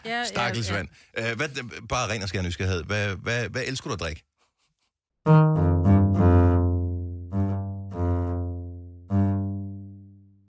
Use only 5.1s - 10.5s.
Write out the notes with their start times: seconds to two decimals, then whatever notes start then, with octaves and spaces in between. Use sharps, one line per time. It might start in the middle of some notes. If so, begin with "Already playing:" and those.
5.26 D#3
5.56 F2
5.85 G2
6.16 F2
7.33 G2
7.93 F2
9.11 G2